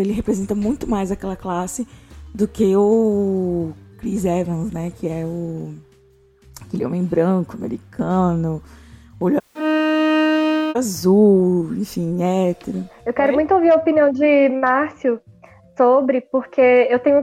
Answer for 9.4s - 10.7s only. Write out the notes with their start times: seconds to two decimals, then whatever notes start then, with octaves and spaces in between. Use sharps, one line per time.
9.59 D#4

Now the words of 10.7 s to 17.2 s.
azul, enfim, hétero. Eu quero muito ouvir a opinião de Márcio sobre, porque eu tenho